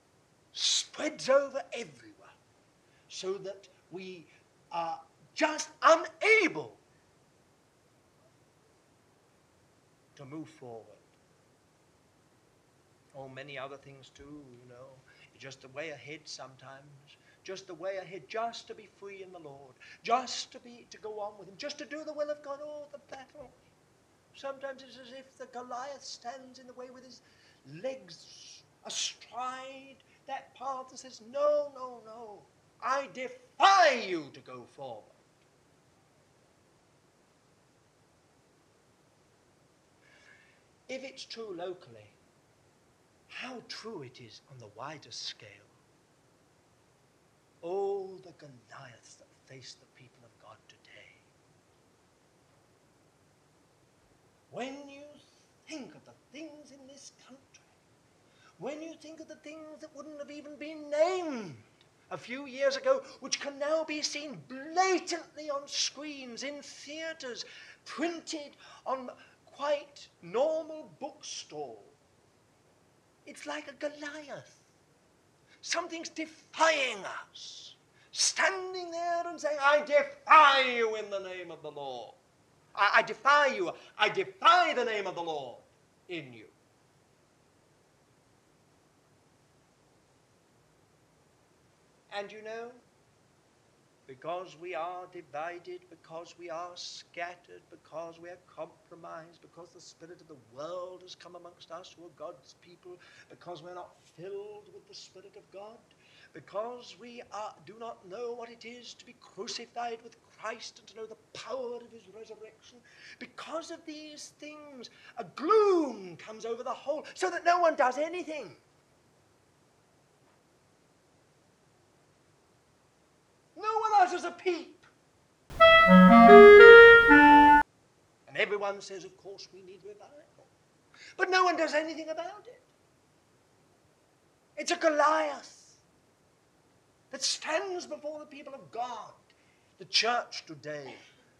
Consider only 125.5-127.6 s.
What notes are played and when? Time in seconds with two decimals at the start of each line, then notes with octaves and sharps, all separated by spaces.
125.61 E5
125.88 F#3
126.09 A#3
126.28 G#4
126.60 A#4
127.10 D4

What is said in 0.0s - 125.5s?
spreads over everyone so that we are just unable to move forward. Oh, many other things too, you know just the way ahead sometimes, just the way ahead, just to be free in the Lord, just to be to go on with Him, just to do the will of God. Oh, the battle! Sometimes it's as if the Goliath stands in the way with his legs astride that path and says, "No, no, no! I defy you to go forward." If it's true locally, how true it is on the wider scale. Oh, the Goliaths that face the people of God today. When you think of the things in this country, when you think of the things that wouldn't have even been named a few years ago, which can now be seen blatantly on screens, in theatres, printed on quite normal bookstores, it's like a Goliath. Something's defying us. Standing there and saying, I defy you in the name of the Lord. I, I defy you. I defy the name of the Lord in you. And you know, because we are divided, because we are scattered, because we are compromised, because the spirit of the world has come amongst us who are God's people, because we're not filled with the Spirit of God, because we are, do not know what it is to be crucified with Christ and to know the power of his resurrection, because of these things, a gloom comes over the whole so that no one does anything. No one utters a peep.